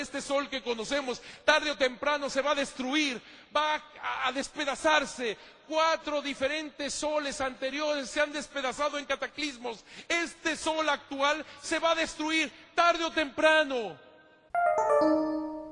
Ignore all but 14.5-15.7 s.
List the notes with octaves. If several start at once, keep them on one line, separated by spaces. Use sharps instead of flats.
F5
D#5
A4
D5
D#4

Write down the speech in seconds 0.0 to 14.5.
este sol que conocemos, tarde o temprano se va a destruir, va a despedazarse. Cuatro diferentes soles anteriores se han despedazado en cataclismos. Este sol actual se va a destruir tarde o temprano.